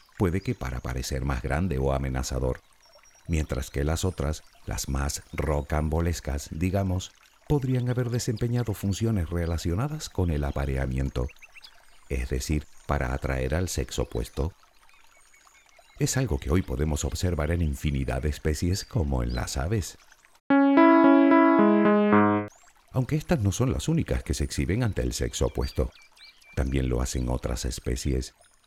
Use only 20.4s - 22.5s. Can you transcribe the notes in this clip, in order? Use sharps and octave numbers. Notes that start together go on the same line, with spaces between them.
C#4
E4
C#4
E4
G#3
G#3
G#2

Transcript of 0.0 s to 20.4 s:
puede que para parecer más grande o amenazador, mientras que las otras, las más rocambolescas, digamos, podrían haber desempeñado funciones relacionadas con el apareamiento, es decir, para atraer al sexo opuesto. Es algo que hoy podemos observar en infinidad de especies como en las aves